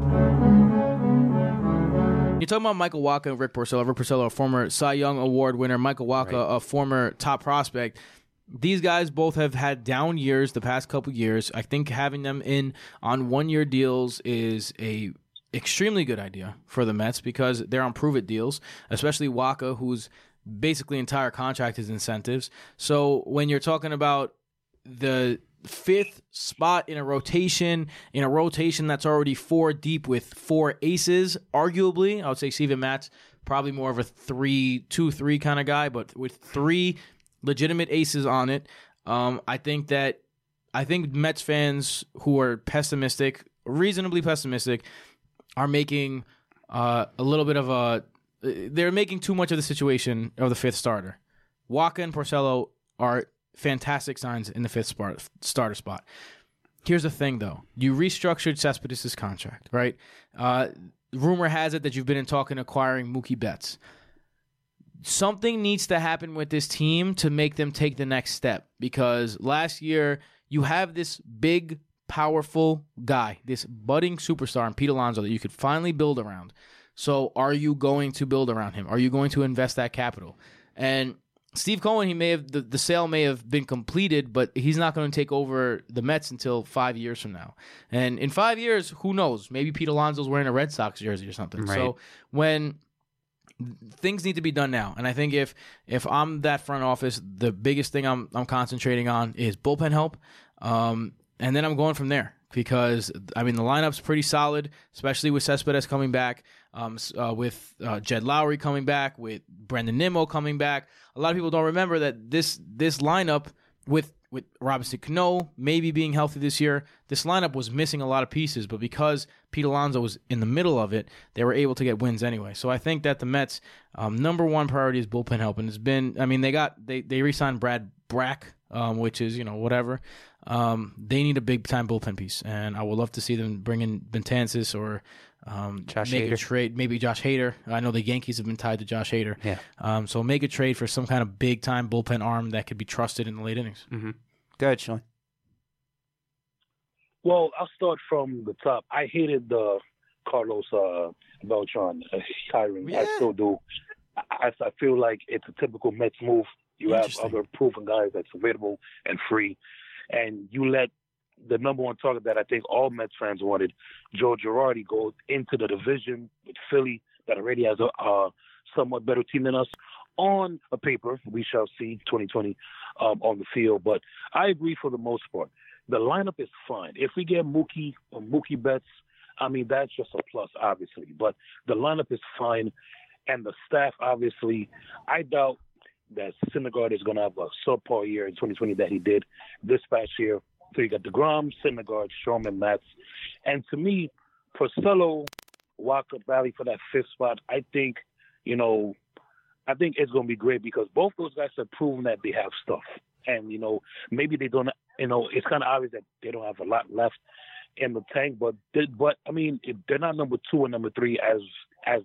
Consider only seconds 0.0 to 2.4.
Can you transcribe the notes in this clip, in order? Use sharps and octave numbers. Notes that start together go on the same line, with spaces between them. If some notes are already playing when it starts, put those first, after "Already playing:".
Already playing: D2 C#3
F#3 A3
G#3 B3
C#2 C#3 A3 C#4
G#3 B3
F#3 A3
D2 C#3 E3 G#3
F#3 A3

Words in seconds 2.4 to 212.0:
you're talking about Michael Wacha and Rick Porcello. Rick Porcello, a former Cy Young Award winner. Michael Wacha, a former top prospect. These guys both have had down years the past couple years. I think having them in on one year deals is a extremely good idea for the Mets because they're on prove it deals, especially Wacha, whose basically entire contract is incentives. So when you're talking about the fifth spot in a rotation, in a rotation that's already four deep with four aces, arguably, I would say Steven Matz probably more of a three, two, three kind of guy, but with three legitimate aces on it, um, I think that I think Mets fans who are pessimistic reasonably pessimistic, are making uh, a little bit of a. They're making too much of the situation of the fifth starter. Wacha and Porcello are fantastic signs in the fifth spot, starter spot. Here's the thing, though. You restructured Cespedes' contract, right? Uh, rumor has it that you've been in talk in acquiring Mookie Betts. Something needs to happen with this team to make them take the next step because last year you have this big, powerful guy, this budding superstar in Pete Alonso that you could finally build around. So, are you going to build around him? Are you going to invest that capital? And Steve Cohen, he may have the, the sale may have been completed, but he's not going to take over the Mets until five years from now. And in five years, who knows? Maybe Pete Alonso's wearing a Red Sox jersey or something. Right. So when things need to be done now, and I think if if I'm that front office, the biggest thing I'm I'm concentrating on is bullpen help, um, and then I'm going from there because I mean the lineup's pretty solid, especially with Cespedes coming back, um, uh, with uh, Jed Lowrie coming back, with Brandon Nimmo coming back. A lot of people don't remember that this this lineup with with Robinson Cano maybe being healthy this year, this lineup was missing a lot of pieces, but because Pete Alonso was in the middle of it, they were able to get wins anyway. So I think that the Mets' um, number one priority is bullpen help, and it's been. I mean, they got they they re-signed Brad Brach, um, which is you know whatever. Um, they need a big time bullpen piece, and I would love to see them bring in Betances or um, Josh make a trade. Maybe Josh Hader. I know the Yankees have been tied to Josh Hader. Yeah. Um, so make a trade for some kind of big time bullpen arm that could be trusted in the late innings. Go ahead, Sean. Well, I'll start from the top. I hated the Carlos uh, Beltran uh, hiring. I still do. I, I feel like it's a typical Mets move. You have other proven guys that's available and free, and you let the number one target that I think all Mets fans wanted, Joe Girardi, go into the division with Philly that already has a uh, somewhat better team than us. On a paper, we shall see 2020 um, on the field, but I agree for the most part. The lineup is fine. If we get Mookie or Mookie Betts, I mean that's just a plus, obviously. But the lineup is fine, and the staff obviously. I doubt that Syndergaard is going to have a subpar year in 2020 that he did this past year. So you got Degrom, Syndergaard, Sherman, Matz, and to me, Porcello, Walker, Valley for that fifth spot. I think you know, I think it's going to be great because both those guys have proven that they have stuff, and you know, maybe they don't. You know, it's kind of obvious that they don't have a lot left in the tank, but they, but I mean, if they're not number two and number three as as